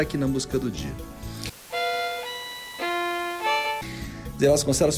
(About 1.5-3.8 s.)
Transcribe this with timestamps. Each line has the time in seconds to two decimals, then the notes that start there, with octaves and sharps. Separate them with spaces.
1.71 B4 F5
2.25 B5
2.79 F4
3.42 A4 D5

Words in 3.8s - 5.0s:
Zé Vasconcelos